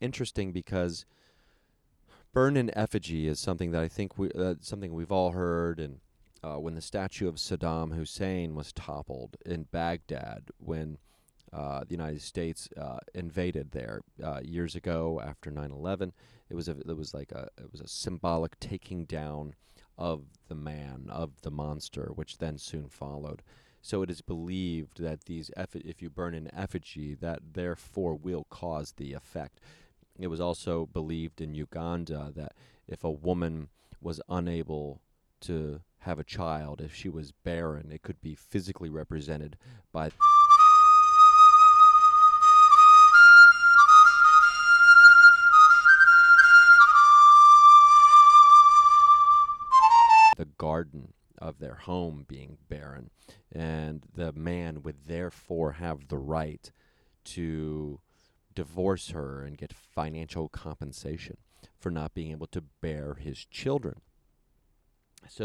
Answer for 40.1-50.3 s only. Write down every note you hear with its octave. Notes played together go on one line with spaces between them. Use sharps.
D6
D6
D#6
D#6
D6
D#6
F6
F6
D6
D#6
F6
D#6
F6
F6
D#6
F6
G6
G6
F6
G6
F6
D6
D#6
D6
C6
A5
A#5
A5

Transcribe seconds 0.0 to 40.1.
interesting because burn an effigy is something that I think we uh, something we've all heard, and uh, when the statue of Saddam Hussein was toppled in Baghdad, when uh, the United States uh, invaded there uh, years ago after 9/11. It was a, it was like a it was a symbolic taking down of the man of the monster, which then soon followed. So it is believed that these if you burn an effigy, that therefore will cause the effect. It was also believed in Uganda that if a woman was unable to have a child, if she was barren, it could be physically represented by